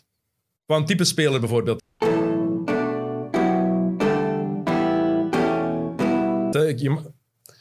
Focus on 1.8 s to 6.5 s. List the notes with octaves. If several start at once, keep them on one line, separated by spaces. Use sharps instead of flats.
B1 A2 E3 A3 A4
B2 A3 D4
B2 F#3 B3 E4 G4
E2 D3 G3 A3 D4 A4
A2 E3 G3 B3 E4
E2 B2 A3 C#4 E4 G4
B2 G3 B3 E4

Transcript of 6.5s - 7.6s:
Hè? Je-